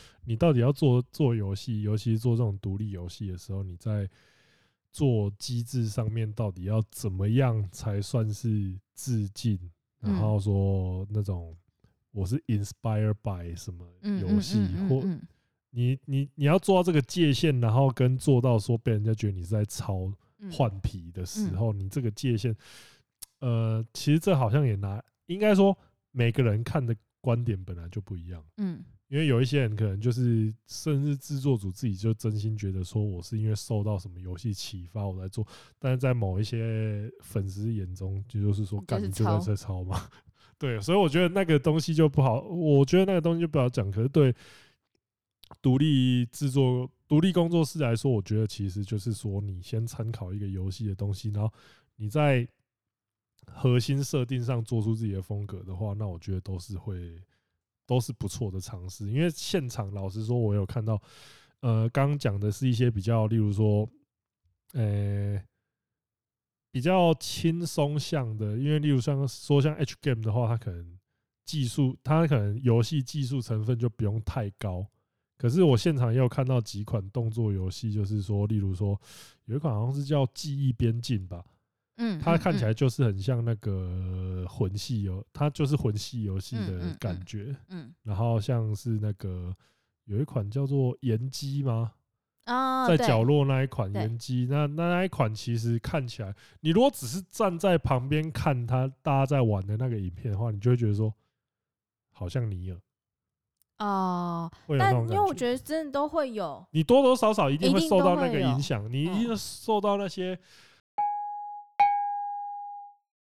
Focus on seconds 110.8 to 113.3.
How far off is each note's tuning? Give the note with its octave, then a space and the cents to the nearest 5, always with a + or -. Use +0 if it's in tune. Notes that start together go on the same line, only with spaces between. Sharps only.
G#5 -10
G#5 -30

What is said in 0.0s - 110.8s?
你到底要做做游戏，尤其是做这种独立游戏的时候，你在做机制上面到底要怎么样才算是致敬？然后说那种 我是 inspired by 什么 游戏，或你你你要做到这个界限，然后跟做到说被人家觉得你是在抄换皮的时候，你这个界限，呃，其实这好像也拿，应该说每个人看的。观点本来就不一样，嗯，因为有一些人可能就是，甚至制作组自己就真心觉得说，我是因为受到什么游戏启发我在做，但是在某一些粉丝眼中，就就是说，干你就在这抄嘛，对，所以我觉得那个东西就不好，我觉得那个东西就不好讲。可是对独立制作、独立工作室来说，我觉得其实就是说，你先参考一个游戏的东西，然后你在。核心设定上做出自己的风格的话，那我觉得都是会都是不错的尝试。因为现场老实说，我有看到，呃，刚讲的是一些比较，例如说，呃，比较轻松向的。因为例如像说像 H game 的话，它可能 技术，它可能游戏技术成分就不用太高。可是我现场也有看到几款动作游戏，就是说，例如说有一款好像是叫《记忆边境》吧。嗯，它看起来就是很像那个魂系游，它就是魂系游戏的感觉。嗯，然后像是那个有一款叫做岩机吗？啊，在角落那一款岩机，那那那一款其实看起来，你如果只是站在旁边看它大家在玩的那个影片的话，你就会觉得说，好像尼尔哦，但因为我觉得真的都会有，你多多少少一定会受到那个影响，你一定受到那些。